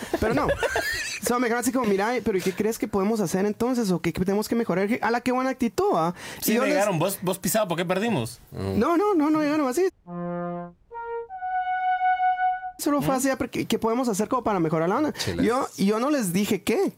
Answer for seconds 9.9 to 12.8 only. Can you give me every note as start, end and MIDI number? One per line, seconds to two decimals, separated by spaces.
10.08 10.66 53
10.93 11.19 70
11.32 12.77 78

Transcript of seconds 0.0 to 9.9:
Pero no. Solo me dijeron así como, mira, pero ¿y qué crees que podemos hacer entonces? ¿O qué tenemos que mejorar? A la que buena actitud, ¿va? Sí, Y yo les- llegaron. Vos, vos pisado, ¿por qué perdimos? no, no, no, no llegaron así.